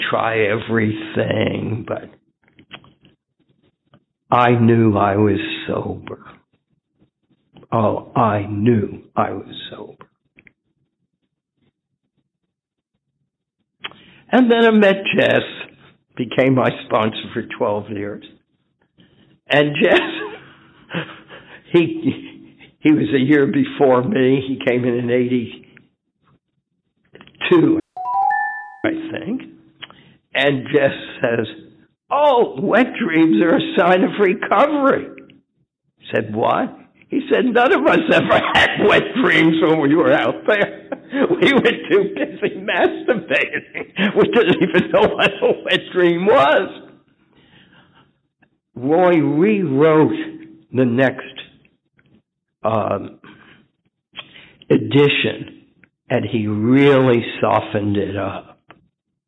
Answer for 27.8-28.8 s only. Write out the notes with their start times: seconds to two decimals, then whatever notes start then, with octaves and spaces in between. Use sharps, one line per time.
27.97 F#5
28.05 B5
28.14 G5
28.22 G#5
28.31 A6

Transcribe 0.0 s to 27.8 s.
try everything, but I knew I was sober. Oh, I knew I was sober. And then I met Jess, became my sponsor for 12 years. And Jess, he, he was a year before me. He came in in 82,